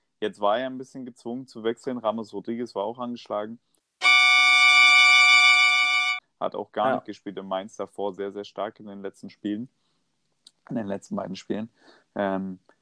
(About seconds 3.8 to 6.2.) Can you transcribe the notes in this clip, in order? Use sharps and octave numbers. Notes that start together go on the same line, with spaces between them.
F#5 D6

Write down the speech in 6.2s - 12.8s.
hat auch gar ja. nicht gespielt in Mainz davor, sehr, sehr stark in den letzten Spielen, in den letzten beiden Spielen. Ähm,